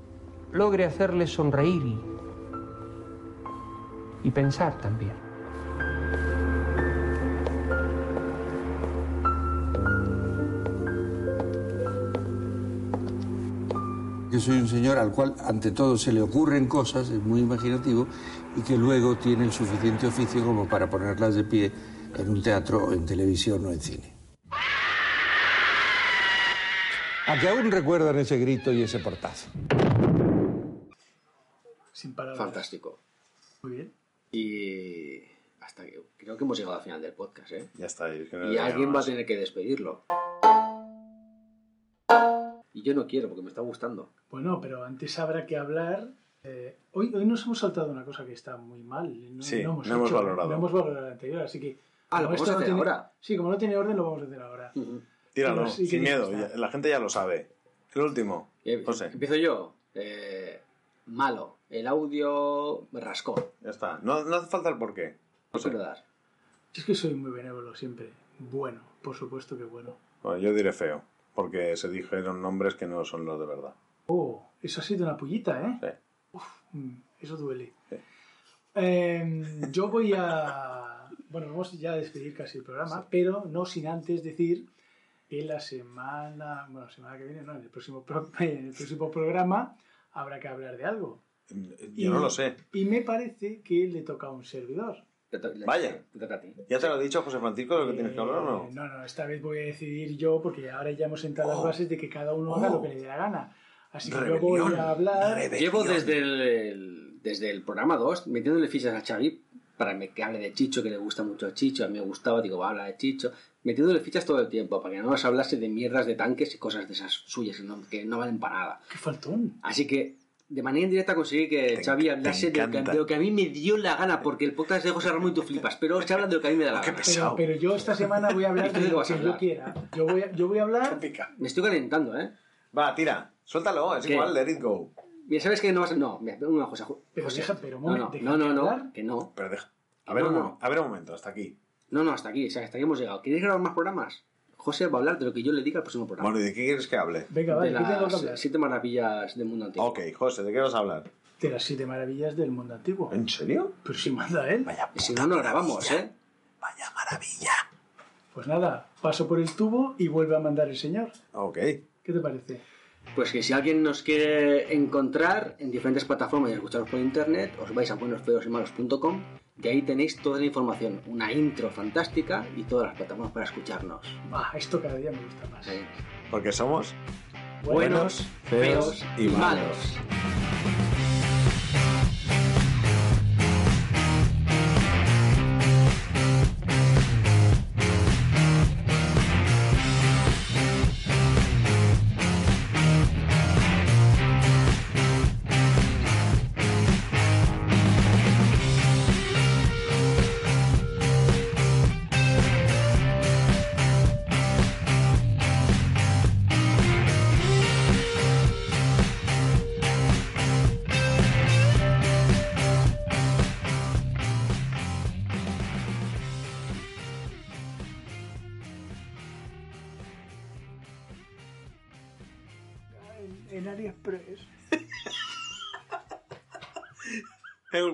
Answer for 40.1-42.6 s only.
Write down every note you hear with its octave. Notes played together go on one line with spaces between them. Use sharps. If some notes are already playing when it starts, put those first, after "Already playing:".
Already playing: F3 F4
A3 A4
A#3 A#4